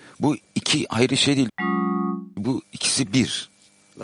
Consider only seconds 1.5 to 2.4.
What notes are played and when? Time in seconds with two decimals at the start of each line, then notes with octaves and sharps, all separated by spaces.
1.58 F#3 G#3 C#4 F4 C#6 D#6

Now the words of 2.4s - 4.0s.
Bu ikisi bir.